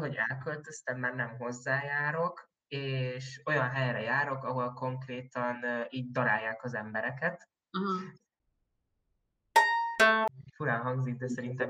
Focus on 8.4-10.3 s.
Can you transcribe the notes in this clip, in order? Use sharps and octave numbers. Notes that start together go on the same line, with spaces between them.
A#5
A3